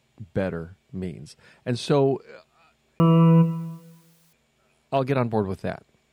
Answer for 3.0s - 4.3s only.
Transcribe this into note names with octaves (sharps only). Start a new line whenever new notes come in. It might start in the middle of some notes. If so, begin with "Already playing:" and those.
Already playing: E3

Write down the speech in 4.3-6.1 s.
I'll get on board with that,